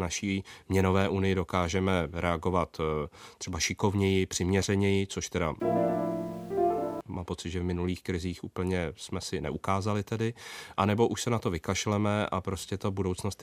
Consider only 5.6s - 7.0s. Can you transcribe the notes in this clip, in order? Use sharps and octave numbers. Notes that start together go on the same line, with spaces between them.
A2 F3 A#3 E4
D4
E4
G4
F4
A4
D4
E4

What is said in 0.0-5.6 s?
naší měnové unii dokážeme reagovat eh, třeba šikovněji, přiměřeněji, což teda